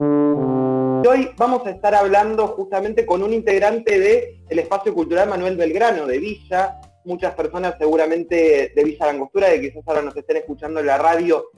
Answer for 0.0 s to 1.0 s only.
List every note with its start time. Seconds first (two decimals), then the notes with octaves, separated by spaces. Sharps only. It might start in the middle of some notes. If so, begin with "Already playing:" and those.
Already playing: D3
0.37 C3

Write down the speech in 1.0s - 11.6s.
hoy vamos a estar hablando justamente con un integrante del el Espacio Cultural Manuel Belgrano de Villa. Muchas personas seguramente de Villa Langostura, de quizás ahora nos estén escuchando en la radio,